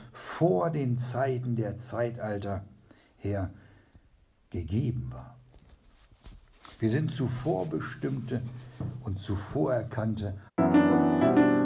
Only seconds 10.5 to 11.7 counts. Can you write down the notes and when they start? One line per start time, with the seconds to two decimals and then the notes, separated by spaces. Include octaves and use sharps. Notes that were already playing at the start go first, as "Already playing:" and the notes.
10.58 F#2 E3 B3 E4
10.74 D4
10.89 F#2 E3 B3
11.21 B2 G3 C4 E4
11.37 D4